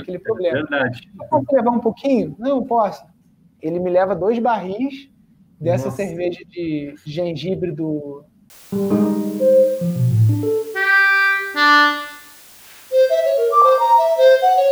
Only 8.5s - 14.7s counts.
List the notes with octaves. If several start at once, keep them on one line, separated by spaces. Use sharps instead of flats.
G3
G#3 D#4
C5
F3
B2
A2
D4
A4
G4
D4
C5
E5
C#5
A#4
D6
C5
A#5
E5
C5
F#5
C#5